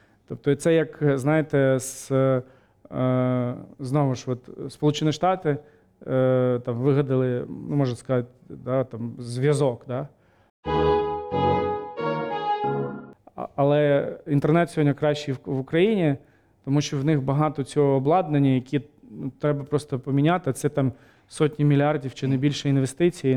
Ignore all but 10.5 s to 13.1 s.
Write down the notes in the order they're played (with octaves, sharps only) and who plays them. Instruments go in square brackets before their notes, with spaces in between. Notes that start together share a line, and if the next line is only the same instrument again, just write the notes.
[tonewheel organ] D#2 D#3 A#3 D#4 F#4 [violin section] G#4 B4
[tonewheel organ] F#2 C#3 F#3 A#3 D#4 [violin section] G#4 B4
[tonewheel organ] D#3 A#3 F4 [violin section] A#4 C#5
[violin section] G#4
[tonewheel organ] C#3 G#3 B3 F4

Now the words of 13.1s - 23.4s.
Але інтернет сьогодні кращий в, Україні, тому що в них багато цього обладнання, які ну, треба просто поміняти. Це там сотні мільярдів чи не більше інвестицій.